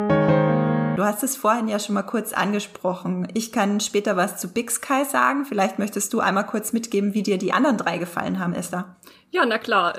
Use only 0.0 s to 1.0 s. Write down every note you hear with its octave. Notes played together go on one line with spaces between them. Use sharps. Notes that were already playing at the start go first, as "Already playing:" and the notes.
Already playing: G#3
D#3 C#5
D#3 C5
A#3
A#3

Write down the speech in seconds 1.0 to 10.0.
Du hast es vorhin ja schon mal kurz angesprochen. Ich kann später was zu Big Sky sagen. Vielleicht möchtest du einmal kurz mitgeben, wie dir die anderen drei gefallen haben, Esther. Ja, na klar.